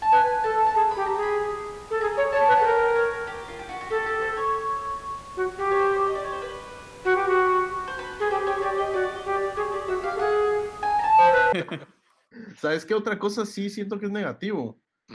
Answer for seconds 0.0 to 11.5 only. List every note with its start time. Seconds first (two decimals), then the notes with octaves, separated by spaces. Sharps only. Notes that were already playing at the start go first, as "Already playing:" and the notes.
0.02 A5
0.12 B4 G#5
0.44 A4 A5
0.66 A5
0.75 G#4 A#5
0.91 B5
0.96 G4
1.06 A#5
1.17 G#4
1.23 B5
1.90 A4
2.01 G#4 A#5
2.17 C#5
2.32 C#5 A5
2.48 B4
2.55 F#5
2.60 A4
2.64 A#4 G5
2.95 C#5
3.27 G4
3.48 F4
3.59 G4
3.69 F#4
3.81 F#4
3.90 G4 A4
4.06 G4
4.21 C5
4.37 C#5
5.37 F#4
5.58 G4
5.71 C#5
5.79 C5
6.06 D#5
6.15 D5
6.24 C#5
6.32 C5
6.42 B4
7.05 F#4
7.16 G4
7.27 F#4
7.88 C5
7.99 B4
8.20 G#4
8.31 G4 C5
8.46 G4 C#5
8.62 G4 D5
8.77 G4 D#5
8.94 F#4 D5
9.15 D#5
9.26 G4
9.36 D5
9.57 G#4 C#5
9.72 G4 D5
9.88 F#4 E5
10.04 G4 F5
10.16 A4
10.19 G#4 F#5
10.83 G#5
10.99 A#5
11.04 A5
11.18 C5
11.25 E5
11.32 B4